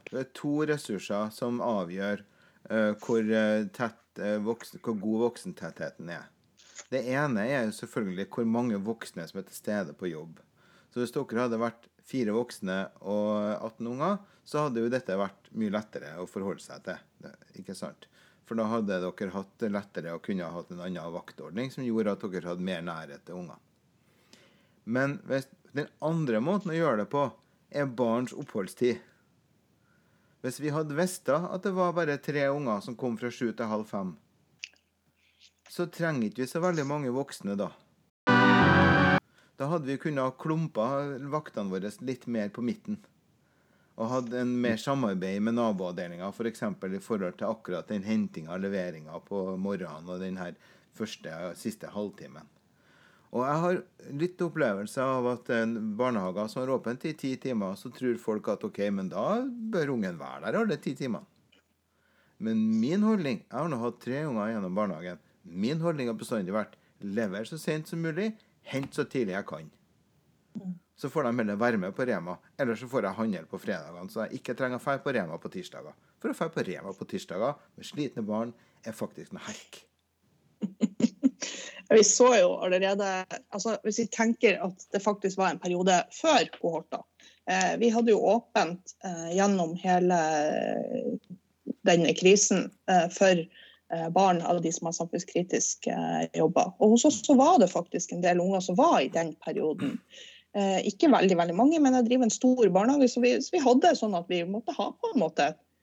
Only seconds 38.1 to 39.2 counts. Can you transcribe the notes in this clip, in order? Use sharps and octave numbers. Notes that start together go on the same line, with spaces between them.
B2 G3 B3 D4 B4
A#5
F#2 C#3 E3 G5
D3 F#3 C#4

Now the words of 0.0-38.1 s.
Det er to ressurser som avgjør uh, hvor, uh, tett, uh, voksen, hvor, god voksentettheten er. Det ene er selvfølgelig hvor mange voksne som er til stede på jobb. Så hvis dere hadde vært fire voksne og 18 unger, så hadde jo dette vært mye lettere å forholde seg til. Ikke sant? For da hadde dere hatt det lettere å kunne ha hatt en annen vaktordning som gjorde at dere hadde mer nærhet til unger. Men hvis, den andre måten å gjøre det på er barns oppholdstid. Hvis vi hadde visst at det var bare tre unger som kom fra sju til halv fem, så trenger ikke vi så veldig mange voksne da.